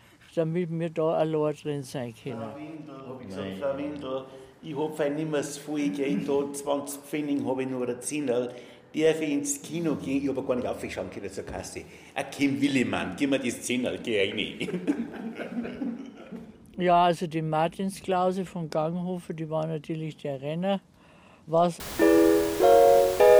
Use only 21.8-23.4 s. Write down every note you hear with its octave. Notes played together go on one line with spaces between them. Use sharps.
E4 G#4 B4 D5
F#4 A#4 C#5 F5
G#4 B4 D#5 G#5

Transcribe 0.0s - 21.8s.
damit wir da allein drin sein können. Frau Windel, habe ich gesagt, Frau Windel, ich habe nicht mehr so viel Geld da, 20 Pfennig habe ich nur ein Zehnerl, darf ich ins Kino gehen, ich habe gar nicht aufgeschaut können zur Kasse. Ein Kim Willemann, gib mir das Zehnerl, geh rein. ja, also die Martinsklause von Ganghofer, die war natürlich der Renner. Was